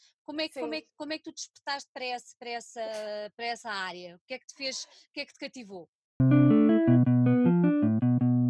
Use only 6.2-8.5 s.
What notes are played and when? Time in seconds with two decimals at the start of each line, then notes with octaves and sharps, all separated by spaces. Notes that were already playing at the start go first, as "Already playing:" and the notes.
Already playing: C3
6.31 D4
6.50 A3
6.69 E4
6.88 B2
7.06 B2
7.26 B3
7.46 F3
7.64 D4
7.83 A2
8.02 B2
8.21 B2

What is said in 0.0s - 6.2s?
Como é, que, como, é, que- como é que tu despertaste para essa, para, essa, para essa área? O que é que te fez, o que é que te cativou?